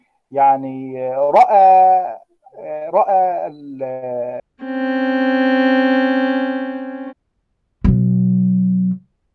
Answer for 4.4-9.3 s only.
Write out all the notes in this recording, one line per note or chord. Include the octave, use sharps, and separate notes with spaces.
C4 C#4
B2 F#3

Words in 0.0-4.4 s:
يعني رأى رأى